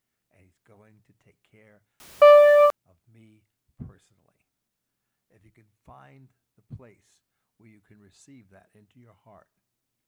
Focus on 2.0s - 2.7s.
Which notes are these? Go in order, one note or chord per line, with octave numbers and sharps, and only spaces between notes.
D5